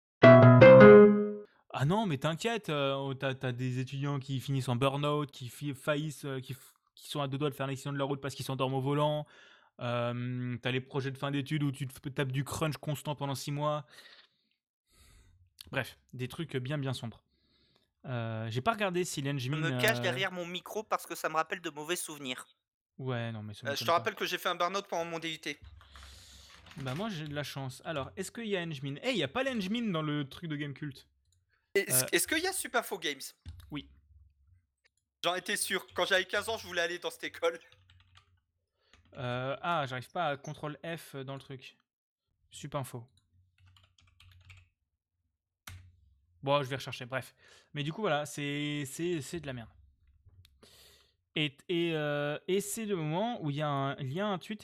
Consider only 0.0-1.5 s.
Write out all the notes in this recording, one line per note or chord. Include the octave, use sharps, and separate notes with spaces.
B2 E5
B2
C2 C5
G#3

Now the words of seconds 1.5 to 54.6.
ah non, mais t'inquiète, euh, t'as t'as des étudiants qui finissent en burn-out, qui faillissent, euh, qui, qui sont à deux doigts de faire l'accident de la route parce qu'ils s'endorment au volant. Euh, t'as les projets de fin d'études où tu te tapes du crunch constant pendant six mois. Bref, des trucs bien bien sombres. Euh, J'ai pas regardé si Je l'engine. me cache euh, derrière mon micro parce que ça me rappelle de mauvais souvenirs. Ouais, non, mais ça Euh, je te pas. rappelle que j'ai fait un burn-out pendant mon DUT. Bah moi j'ai de la chance. Alors, est-ce qu'il y a Engmin? Eh, il y a pas l'Engmin dans le truc de Gamecult. Est-ce Euh. est-ce qu'il y a Superfo Games? Oui. J'en étais sûr. Quand j'avais 15 ans, je voulais aller dans cette école. Euh, ah, j'arrive pas à CTRL F dans le truc. Supinfo. Bon, je vais rechercher, bref. Mais du coup, voilà, c'est de la merde. Et, et, euh, et c'est le moment où il y a un lien, un tweet,